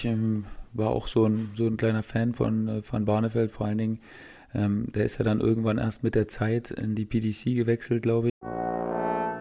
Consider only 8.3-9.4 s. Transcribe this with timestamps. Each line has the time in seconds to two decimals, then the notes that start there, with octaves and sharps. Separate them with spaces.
8.43 A#1 F#4
8.90 A3